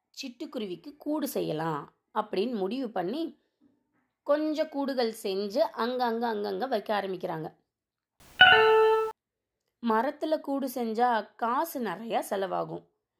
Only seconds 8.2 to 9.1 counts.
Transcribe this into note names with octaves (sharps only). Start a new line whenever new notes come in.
F#5
F5
A4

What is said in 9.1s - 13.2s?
மரத்தில் கூடு செஞ்சால் காசு நிறையா செலவாகும்.